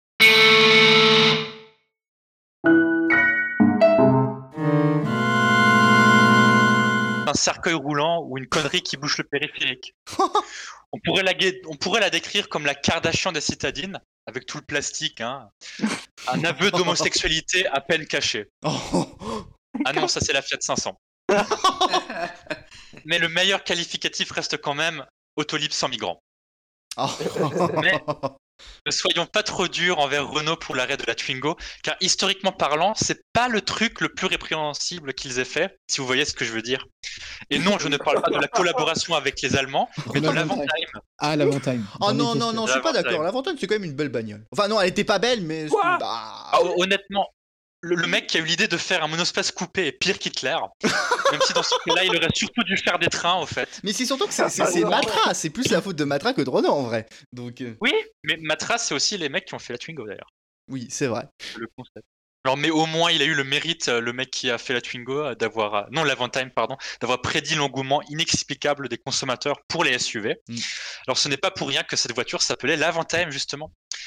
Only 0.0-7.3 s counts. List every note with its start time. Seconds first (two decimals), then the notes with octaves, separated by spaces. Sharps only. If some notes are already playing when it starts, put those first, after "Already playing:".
0.22 D#2 A3 A4 C#7
2.64 E3 E4 F#6
3.10 F#6 A#6 C#7
3.60 G#2
3.81 E5
3.98 C3 G#3
4.56 D3 D#3
5.10 G#2 B2 A3 F5 C6 F#6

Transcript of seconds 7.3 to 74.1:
un cercueil roulant ou une connerie qui bouche le périphérique. on, pourrait la, gue- on pourrait la décrire comme la Kardashian des citadines, avec tout le plastique, hein. un aveu d'homosexualité à peine caché. Ah non, ça c'est la Fiat 500. Mais le meilleur qualificatif reste quand même Autolib sans migrants. Oh. Mais- Ne soyons pas trop durs envers Renault pour l'arrêt de la Twingo, car historiquement parlant, c'est pas le truc le plus répréhensible qu'ils aient fait, si vous voyez ce que je veux dire. Et non, je ne parle pas de la collaboration avec les Allemands, mais de l'Avantime. Ah, l'Avantime. Oh J'en non, non, non, je suis pas d'accord. L'Avantime, c'est quand même une belle bagnole. Enfin, non, elle était pas belle, mais. Quoi Bah, Ah, honnêtement, le, le mec qui a eu l'idée de faire un monospace coupé est pire qu'Hitler, même si dans ce cas-là, il aurait surtout dû faire des trains, au fait. Mais c'est surtout que c'est- c'est c'est Matra. C'est plus la faute de Matra que de Renault en vrai. Donc, euh, Oui, mais Matra, c'est aussi les mecs qui ont fait la Twingo d'ailleurs. oui, c'est vrai. le concept. Alors, mais au moins, il a eu le mérite, euh, le mec qui a fait la Twingo, euh, d'avoir, non, l'Avantime, pardon, d'avoir prédit l'engouement inexplicable des consommateurs pour les SUV. Mm. Alors, ce n'est pas pour rien que cette voiture s'appelait l'Avantime, justement.